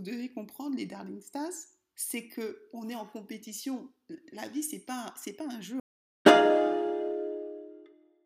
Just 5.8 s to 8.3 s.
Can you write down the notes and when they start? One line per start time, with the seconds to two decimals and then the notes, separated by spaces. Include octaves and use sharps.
6.26 D#4 F4 G#4 D5 D#5 F5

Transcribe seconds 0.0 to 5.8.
devez comprendre, les Darling Stars, c'est que on est en compétition. La vie, c'est pas pas un jeu